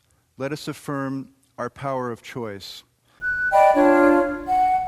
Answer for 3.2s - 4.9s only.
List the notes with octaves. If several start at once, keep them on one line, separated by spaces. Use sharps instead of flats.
F#6
D5 D#5 G5 B5
D4 F4 C#5
F#5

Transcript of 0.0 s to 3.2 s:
Let us affirm our power of choice.